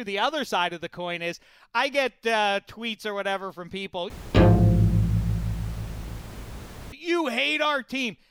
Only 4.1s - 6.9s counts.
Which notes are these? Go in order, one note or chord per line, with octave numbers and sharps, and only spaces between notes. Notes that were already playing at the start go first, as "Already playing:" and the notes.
A1 G#2 F3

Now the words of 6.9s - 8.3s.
You hate our team.